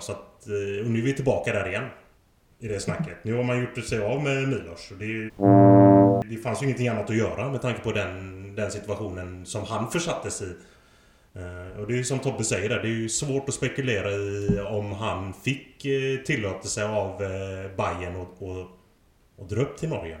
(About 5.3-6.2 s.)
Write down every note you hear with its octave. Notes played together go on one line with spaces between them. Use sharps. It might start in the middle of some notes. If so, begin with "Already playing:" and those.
G2 A#2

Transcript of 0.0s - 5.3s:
Så att, eh, och nu är vi tillbaka där igen. I det snacket. Nu har man gjort sig av med Milos. Det,